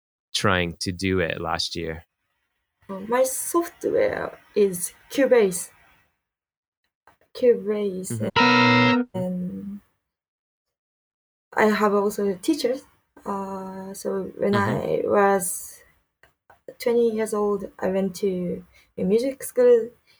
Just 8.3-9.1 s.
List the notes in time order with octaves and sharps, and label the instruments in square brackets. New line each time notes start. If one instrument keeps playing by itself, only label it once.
[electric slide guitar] B3 A#4 [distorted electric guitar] C#5 B5 [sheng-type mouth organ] A#5 E6